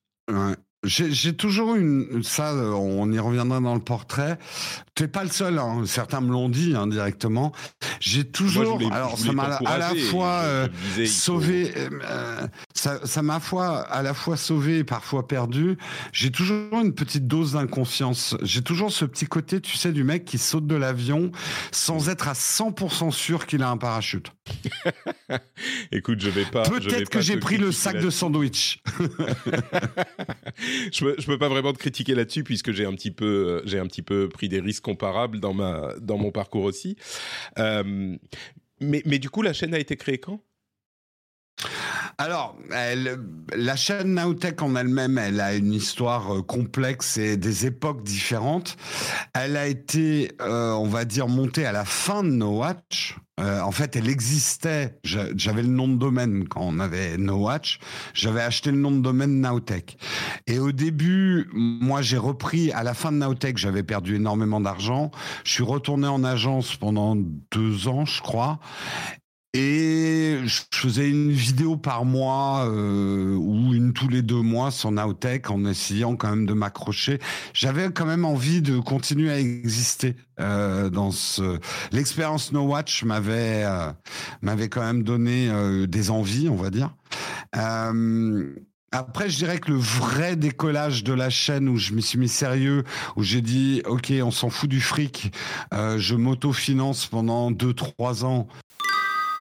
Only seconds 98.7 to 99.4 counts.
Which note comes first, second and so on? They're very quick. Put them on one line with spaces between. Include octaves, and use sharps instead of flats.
D6 B6 G6 D#6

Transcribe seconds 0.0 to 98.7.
J'ai toujours une ça, on y reviendra dans le portrait. Tu n'es pas le seul, hein. certains me l'ont dit. Hein, j'ai toujours, alors ça m'a à la fois euh, sauvé, euh, ça m'a fois à la fois sauvé et parfois perdu. J'ai toujours une petite dose d'inconscience. J'ai toujours ce petit côté, tu sais, du mec qui saute de l'avion sans être à 100% sûr qu'il a un parachute. Écoute, je vais pas. Peut-être que j'ai pris le sac de sandwich. je peux, je peux pas vraiment te critiquer là-dessus puisque j'ai un petit peu, euh, j'ai un petit peu pris des risques comparables dans ma, dans mon parcours aussi. Euh, mais, mais du coup, la chaîne a été créée quand? Alors, la chaîne Nowtech en elle-même, elle a une histoire euh, complexe et des époques différentes. Elle a été, euh, on va dire, montée à la fin de No Watch. Euh, en fait, elle existait. J'avais le nom de domaine quand on avait No Watch. J'avais acheté le nom de domaine Nowtech. Et au début, moi, j'ai repris à la fin de Nowtech. J'avais perdu énormément d'argent. Je suis retourné en agence pendant deux ans, je crois. Et je faisais une vidéo par mois euh, ou une tous les deux mois sur Nowtech en essayant quand même de m'accrocher. J'avais quand même envie de continuer à exister euh, dans ce. L'expérience No Watch m'avait euh, m'avait quand même donné euh, des envies, on va dire. Euh, après, je dirais que le vrai décollage de la chaîne où je me suis mis sérieux, où j'ai dit, OK, on s'en fout du fric, euh, je m'autofinance pendant deux, trois ans